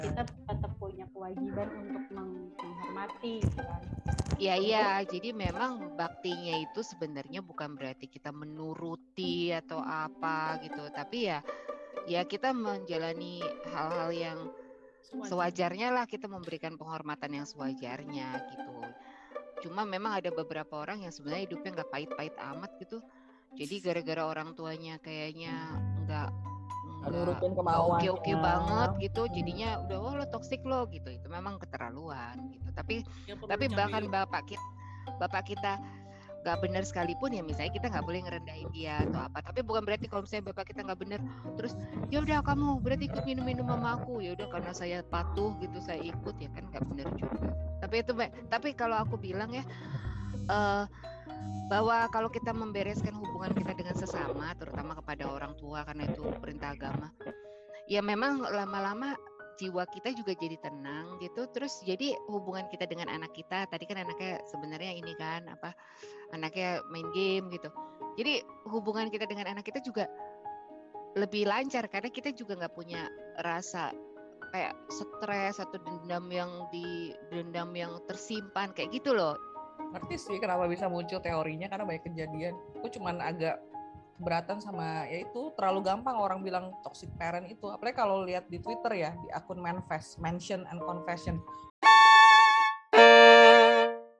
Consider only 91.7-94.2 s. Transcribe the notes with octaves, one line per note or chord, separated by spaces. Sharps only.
A5 C#6
A#3 D5